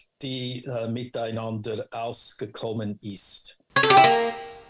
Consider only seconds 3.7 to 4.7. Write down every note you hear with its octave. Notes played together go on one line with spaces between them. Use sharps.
C#5
A4
G4
E4
A#3